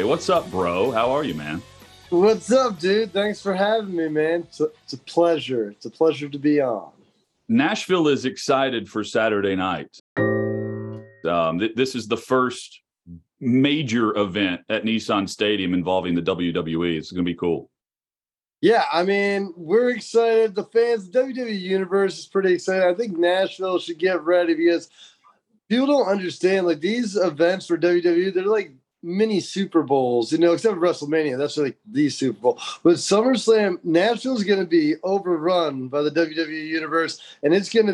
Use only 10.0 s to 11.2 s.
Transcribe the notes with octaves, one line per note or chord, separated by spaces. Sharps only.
A2 G4 C5 A#6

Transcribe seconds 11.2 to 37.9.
Um, th- this is the first major event at Nissan Stadium involving the WWE. It's going to be cool. Yeah, I mean, we're excited. The fans, the WWE Universe is pretty excited. I think Nashville should get ready because people don't understand like these events for WWE, they're like mini Super Bowls, you know, except for WrestleMania. That's like the Super Bowl. But SummerSlam, Nashville's going to be overrun by the WWE Universe, and it's going to